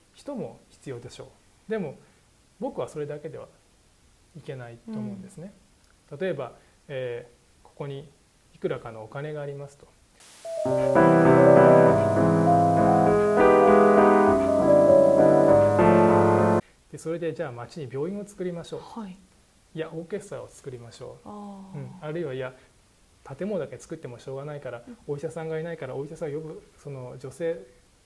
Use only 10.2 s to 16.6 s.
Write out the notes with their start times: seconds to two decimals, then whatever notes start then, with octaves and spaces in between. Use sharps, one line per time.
10.45 E5
10.57 D#5
10.65 C3 D5
10.83 C#5
10.95 E3 G3 B3 E4 C5
11.25 C3
11.37 C#5
11.45 D5
11.56 E3 G3 B3 E4
11.66 D#5
11.86 G#2 E5
12.16 E3 G#3 C4
12.46 G#2 F5
12.77 E3 G#3 C4
12.87 F#5
13.06 G#3
13.27 E5
13.37 B3 D#4 G4 B4
13.47 D#5
13.61 F5
13.67 G#3 E5
13.97 B3 D#4 G4 B4
14.27 F#2 E5
14.48 D#5
14.58 D3 G3 B3 E4
14.68 D5
14.87 F#2 C#5
15.17 D3 G3 B3 E4 D#5
15.48 G#2 D5
15.68 D5
15.79 F3 A3 C5
15.88 C#5
16.09 G#2
16.39 F3 A3